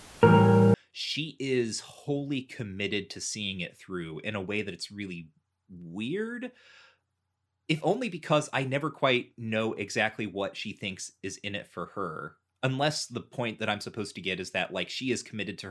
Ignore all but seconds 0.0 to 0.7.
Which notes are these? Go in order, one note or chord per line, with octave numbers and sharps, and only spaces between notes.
A2 E3 G3 A#4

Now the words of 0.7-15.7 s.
she is wholly committed to seeing it through in a way that it's really weird if only because I never quite know exactly what she thinks is in it for her. Unless the point that I'm supposed to get is that like she is committed to